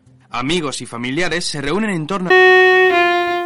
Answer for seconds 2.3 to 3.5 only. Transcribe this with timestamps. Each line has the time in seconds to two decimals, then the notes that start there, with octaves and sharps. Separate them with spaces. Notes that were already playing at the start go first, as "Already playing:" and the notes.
Already playing: F#4
2.92 F4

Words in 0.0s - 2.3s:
Amigos y familiares se reúnen en torno